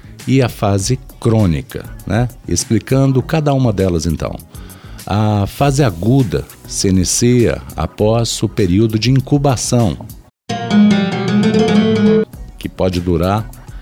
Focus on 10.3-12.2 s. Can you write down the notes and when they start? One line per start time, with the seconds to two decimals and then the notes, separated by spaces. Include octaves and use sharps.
10.49 A#2 A#3
10.70 G#3
10.91 G3
11.12 B2 G3
11.28 G#3
11.43 A3
11.54 A3
11.59 A#3
11.68 G#3
11.74 A2 A3
11.95 G#3
12.06 E3